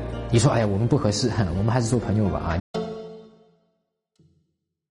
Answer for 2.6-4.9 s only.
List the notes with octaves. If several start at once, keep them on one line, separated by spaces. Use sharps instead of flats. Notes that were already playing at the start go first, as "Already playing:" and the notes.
F3 A3 C#4 A4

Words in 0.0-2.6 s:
你说，哎呀，我们不合适， 我们还是做朋友吧啊！